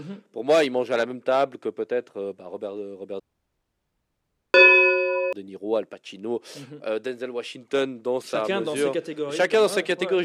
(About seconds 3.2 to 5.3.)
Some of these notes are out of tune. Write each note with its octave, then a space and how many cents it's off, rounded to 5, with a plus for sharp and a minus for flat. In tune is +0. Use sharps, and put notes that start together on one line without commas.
F#4 +0 C#5 -40 B5 +0